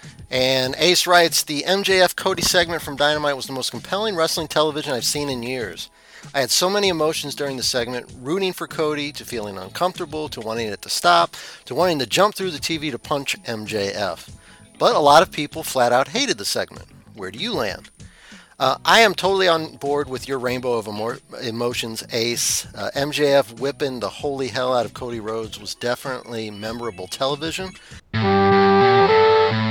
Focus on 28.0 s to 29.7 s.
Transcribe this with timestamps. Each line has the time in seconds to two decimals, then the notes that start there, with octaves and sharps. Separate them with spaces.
28.14 A2
28.24 G2 G4
28.52 G2
28.81 A#2
29.00 F2
29.08 G2 A4
29.51 A2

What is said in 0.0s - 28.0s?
And Ace writes The MJF Cody segment from Dynamite was the most compelling wrestling television I've seen in years. I had so many emotions during the segment, rooting for Cody, to feeling uncomfortable, to wanting it to stop, to wanting to jump through the TV to punch MJF. But a lot of people flat out hated the segment. Where do you land? Uh, I am totally on board with your rainbow of emo- emotions, Ace. Uh, MJF whipping the holy hell out of Cody Rhodes was definitely memorable television,